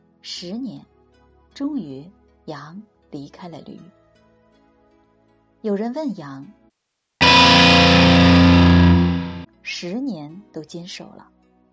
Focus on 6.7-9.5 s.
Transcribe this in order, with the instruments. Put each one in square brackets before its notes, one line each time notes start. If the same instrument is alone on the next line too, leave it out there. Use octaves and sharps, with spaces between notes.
[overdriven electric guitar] F2 B4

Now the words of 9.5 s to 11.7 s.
：“十年都坚守了，